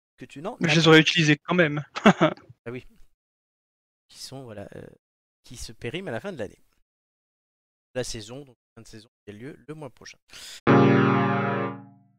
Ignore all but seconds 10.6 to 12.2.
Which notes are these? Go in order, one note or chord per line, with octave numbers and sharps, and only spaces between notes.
A#2 C#3 G3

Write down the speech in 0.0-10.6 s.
Que tu non Mais je les aurais utilisés quand même. qui sont voilà euh, qui se périment à la fin de l'année. La saison, donc fin de saison qui a lieu le mois prochain.